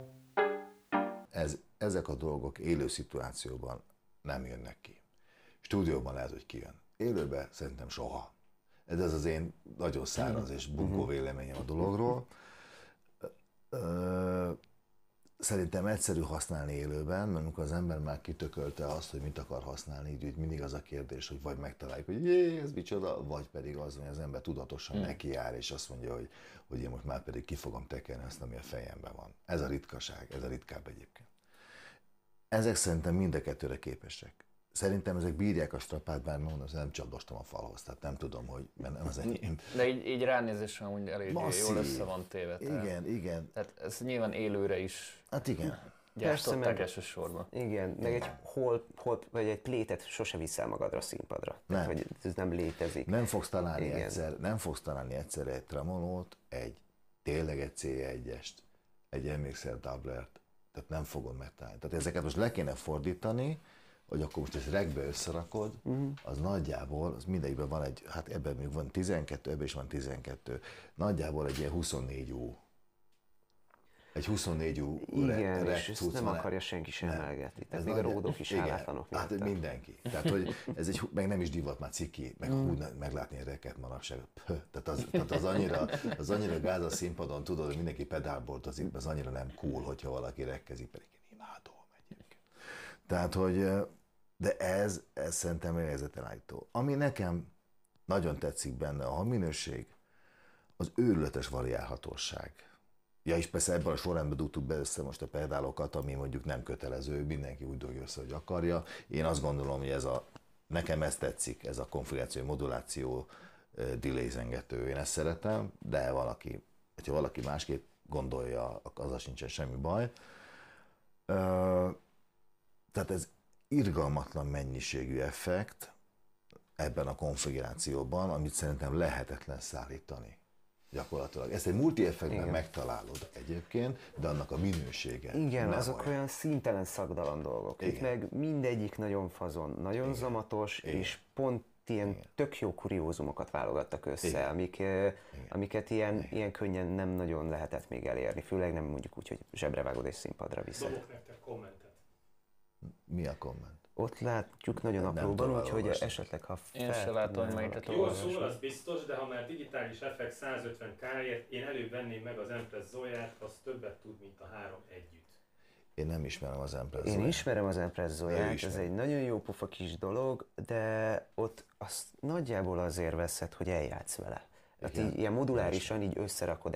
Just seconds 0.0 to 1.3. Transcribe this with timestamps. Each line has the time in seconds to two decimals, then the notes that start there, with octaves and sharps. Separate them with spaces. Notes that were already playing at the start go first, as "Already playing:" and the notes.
Already playing: C3
0.37 G3 D4 G#4
0.92 G3 A#3 D4 F4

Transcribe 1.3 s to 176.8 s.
ez, ezek a dolgok élő szituációban nem jönnek ki. Stúdióban lehet, hogy kijön. Élőben szerintem soha. Ez az az én nagyon száraz és bunkó véleményem a dologról. Ö, Szerintem egyszerű használni élőben, mert amikor az ember már kitökölte azt, hogy mit akar használni, így mindig az a kérdés, hogy vagy megtaláljuk, hogy jé, ez micsoda, vagy pedig az, hogy az ember tudatosan hmm. nekiáll, és azt mondja, hogy, hogy én most már pedig ki fogom tekerni azt, ami a fejemben van. Ez a ritkaság, ez a ritkább egyébként. Ezek szerintem mind a kettőre képesek. Szerintem ezek bírják a strapát, bár mondom, nem csapdostam a falhoz, tehát nem tudom, hogy mert nem az enyém. de így, így ránézésre úgy elég Masszív. jól össze van téve. tehát- Igen, igen. Tehát ez nyilván élőre is Hát igen. gyártották meg- elsősorban. Igen, meg egy hol, hol, vagy egy plétet sose viszel magadra a színpadra. Tehát, Nem. hogy ez nem létezik. Nem fogsz találni Igen. egyszer, nem fogsz találni egyszer egy tremolót, egy tényleg egy C1-est, egy MXR doublert, tehát nem fogod megtalálni. Tehát ezeket most le kéne fordítani, hogy akkor most ezt regbe összerakod, uh-huh. az nagyjából, az mindegyikben van egy, hát ebben még van 12, ebben is van 12, nagyjából egy ilyen 24 ú. Egy 24 ú Igen, reg és ezt nem van. akarja senki sem emelgetni. Tehát Ez még a ródok is hálátlanok Hát miatta. mindenki. Tehát, hogy ez egy, meg nem is divat, már ciki, meg mm. hú, meglátni egy reket manapság. Pö, tehát az, tehát az, annyira, az annyira gáz a színpadon, tudod, hogy mindenki pedálbordozik, az annyira nem cool, hogyha valaki rekkezik, pedig én imádom egyébként. Tehát, hogy de ez, ez szerintem helyzetelállító. Ami nekem nagyon tetszik benne, a hangminőség, az őrületes variálhatóság. Ja, és persze ebben a sorrendben dugtuk be össze most a pedálokat, ami mondjuk nem kötelező, mindenki úgy dugja össze, hogy akarja. Én azt gondolom, hogy ez a, nekem ez tetszik, ez a konfiguráció, moduláció, delay zengető, én ezt szeretem, de valaki, hogyha valaki másképp gondolja, azzal sincsen semmi baj. Tehát ez irgalmatlan mennyiségű effekt ebben a konfigurációban, amit szerintem lehetetlen szállítani. gyakorlatilag. Ezt egy multi-effektben Igen. megtalálod egyébként, de annak a minősége Igen, nem azok olyan szintelen szagdalan dolgok. Itt Igen. meg mindegyik nagyon fazon, nagyon zamatos, és pont ilyen tök jó kuriózumokat válogattak össze, Igen. amik, amiket ilyen, ilyen könnyen nem nagyon lehetett még elérni, főleg nem mondjuk úgy, hogy zsebre vágod és színpadra viszed. Dobok nektek kommentet. Mi a komment? Ott látjuk nagyon Nem apróban, úgyhogy esetleg ha Én fel se látom, melyiket olvasni. szól, az biztos, de ha már digitális effekt 150 k én előbb venném meg az Empress Zoyát, az többet tud, mint a három együtt. Én nem ismerem az Empress Én ismerem az Empress Zoyát, ez egy nagyon jó pofa kis dolog, de ott azt nagyjából azért veszed, hogy eljátsz vele. Hát Igen. így, ilyen modulárisan így összerakod